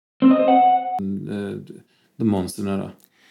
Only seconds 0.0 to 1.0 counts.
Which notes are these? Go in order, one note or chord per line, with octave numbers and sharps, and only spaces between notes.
C4
D#5
C5
F#5